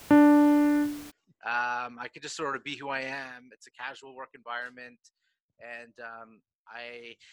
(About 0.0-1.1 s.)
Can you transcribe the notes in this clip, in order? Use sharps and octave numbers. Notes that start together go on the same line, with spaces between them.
D4